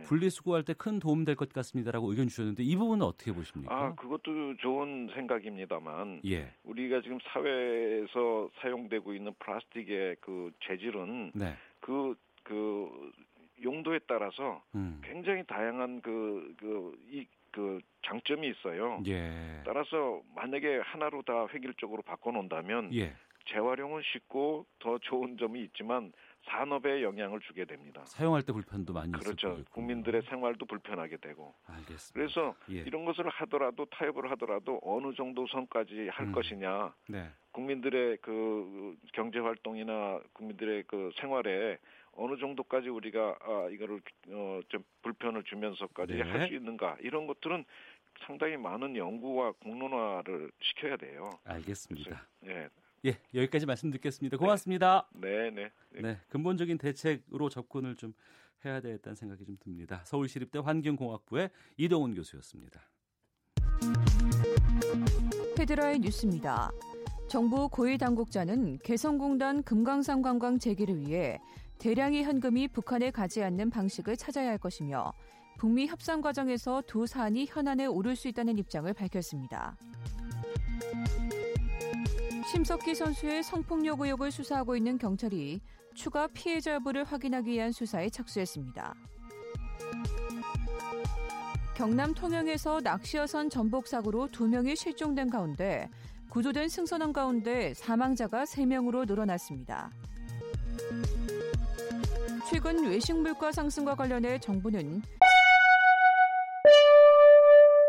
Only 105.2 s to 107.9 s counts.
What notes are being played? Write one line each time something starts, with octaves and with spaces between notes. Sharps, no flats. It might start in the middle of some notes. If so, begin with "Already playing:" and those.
F#5
D5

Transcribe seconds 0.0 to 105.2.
분리수거할 때 큰 도움 될 것 같습니다라고 의견 주셨는데 이 부분은 어떻게 보십니까? 아, 그것도 좋은 생각입니다만 예. 우리가 지금 사회에서 사용되고 있는 플라스틱의 그 재질은 네. 그, 그, 용도에 따라서 음. 굉장히 다양한 그, 그, 이, 그 장점이 있어요. 예. 따라서 만약에 하나로 다 획일적으로 바꿔놓는다면 예. 재활용은 쉽고 더 좋은 점이 있지만 산업에 영향을 주게 됩니다. 사용할 때 불편도 많이 그렇죠. 국민들의 생활도 불편하게 되고. 알겠습니다. 그래서 예. 이런 것을 하더라도 타협을 하더라도 어느 정도 선까지 할 음. 것이냐. 네. 국민들의 그 경제 활동이나 국민들의 그 생활에 어느 정도까지 우리가 아 이거를 어 좀 불편을 주면서까지 네. 할수 있는가 이런 것들은 상당히 많은 연구와 공론화를 시켜야 돼요. 알겠습니다. 예, 예, 여기까지 말씀 듣겠습니다. 고맙습니다. 네, 네. 네. 네, 근본적인 대책으로 접근을 좀 해야 되겠다는 생각이 좀 듭니다. 서울시립대 환경공학부의 이동훈 교수였습니다. 헤드라인 뉴스입니다. 정부 고위 당국자는 개성공단 금강산 관광 재개를 위해 대량의 현금이 북한에 가지 않는 방식을 찾아야 할 것이며 북미 협상 과정에서 두 사안이 현안에 오를 수 있다는 입장을 밝혔습니다. 심석희 선수의 성폭력 의혹을 수사하고 있는 경찰이 추가 피해자 여부를 확인하기 위한 수사에 착수했습니다. 경남 통영에서 낚시어선 전복 사고로 두 명이 실종된 가운데 구조된 승선원 가운데 사망자가 3명으로 늘어났습니다. 최근 외식 물가 상승과 관련해 정부는